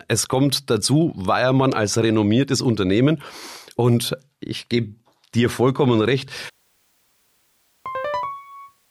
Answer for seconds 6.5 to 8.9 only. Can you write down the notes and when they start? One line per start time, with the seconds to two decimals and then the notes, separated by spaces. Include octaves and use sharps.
7.86 C6
7.95 C5
8.04 D5
8.14 B5
8.23 C#6